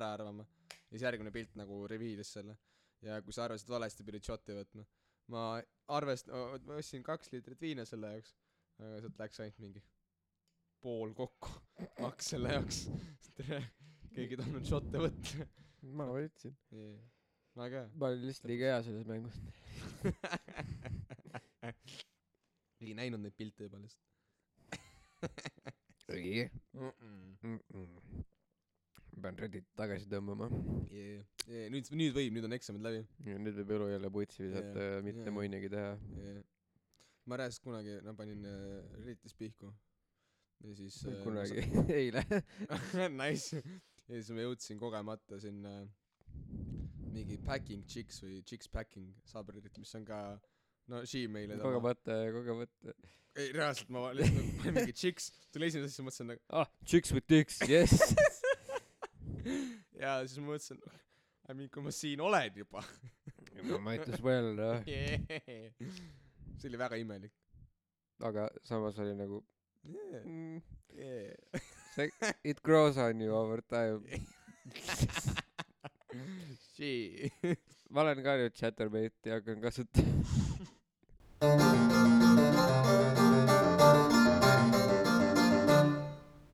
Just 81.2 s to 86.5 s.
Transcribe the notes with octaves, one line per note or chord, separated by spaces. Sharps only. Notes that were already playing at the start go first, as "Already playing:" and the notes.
D3
F3 A#3 G4
A#2
F3 A#3
A#2
F3 A#3
D3
F3 C4
C3
G3 A#3
C3
F3 A#3 G4
C3
G3 D4 G4
F2
D3 A#3 D4 G4
D3
A#3 F4
F2
C3 G3 C4 F4
A#2
G3 C4
G2
F3 A#3
G2
F3 A#3 F4
G2
D3 F3 D4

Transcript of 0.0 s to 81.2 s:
ära arvama. ja siis järgmine pilt nagu reveal'is selle. ja kui sa arvasid valesti, pidid shot'i võtma. ma arvest-, ma ostsin kaks liitrit viina selle jaoks, aga sealt läks ainult mingi pool kokku, kaks selle jaoks. tere, keegi ei tahtnud šotte võtta. ma võtsin. väga hea. ma olin lihtsalt liiga hea selles mängus. ei näinud neid pilte juba lihtsalt õige. mm. pean Reddit tagasi tõmbama. Yeah. Yeah, nüüd, nüüd võib, nüüd on eksamid läbi ja nüüd võib elu jälle putsi visata Jaa, ja mitte jaa. muinigi teha. yeah.. ma reaalselt kunagi, no panin äh, Redditis pihku ja siis äh, kunagi, eile. Nice. ja siis ma jõudsin kogemata sinna mingi packing chicks või chicks packing subreddit, mis on ka no Gmaili kogemata, kogemata. ei reaalselt ma lihtsalt panin mingi chicks, tuli esimene asi, mõtlesin nagu ah, chicks with dicks, yes. ja siis ma mõtlesin, I mean kui ma siin olen juba might as well, noh. yeah.. see oli väga imelik aga samas oli nagu yeah.. mm,, Yeah. see, it grows on you over time. Ma olen ka nüüd Chatterbaiti hakanud kasutama.